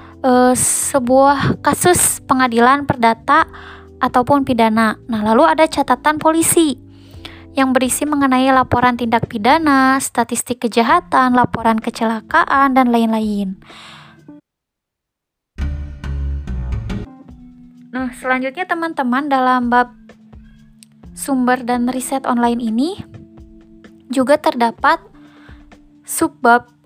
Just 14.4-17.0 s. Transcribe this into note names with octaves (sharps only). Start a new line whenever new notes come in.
D2 D3
C#2
B1
A2
A#1 G#2